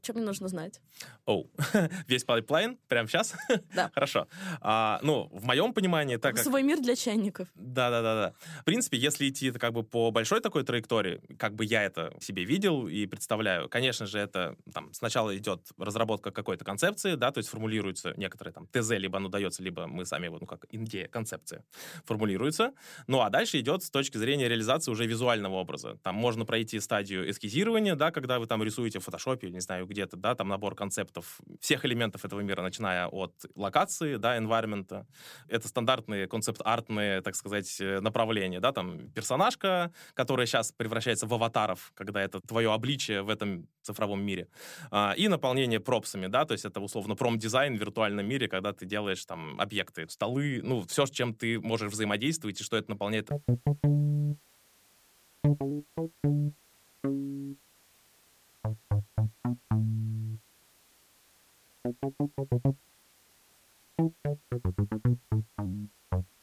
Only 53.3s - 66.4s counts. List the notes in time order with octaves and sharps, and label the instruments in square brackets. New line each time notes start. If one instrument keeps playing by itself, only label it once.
[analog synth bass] D3
B2
D3
D3
D3
C#3
D3
E3
D3
C#3
A2
G#2
A2
B2
A2
B2
C#3
D3
C#3
B2
C#3
E3
D3
B2
F#2
G#2
A2
B2
A2
G#2
F#2
G#2
F#2